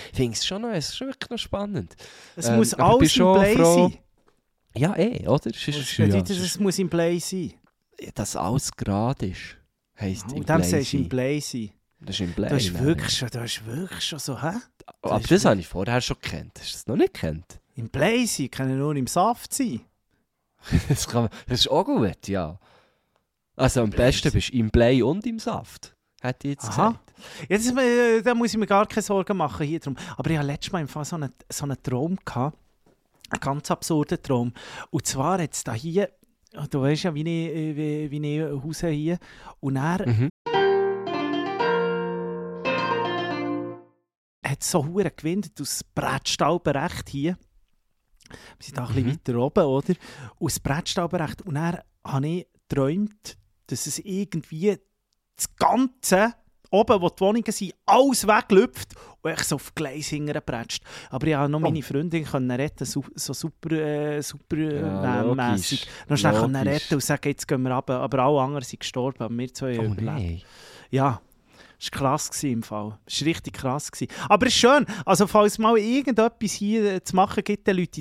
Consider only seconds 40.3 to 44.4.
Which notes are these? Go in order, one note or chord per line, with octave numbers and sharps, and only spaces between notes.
A#4
A#2 G3 A#3 G4
F4
D4
F4
F4
G4
F2 F3 A#3 A#4
A#2 F3 C4 C5
C5
A#4
F4
F4
D4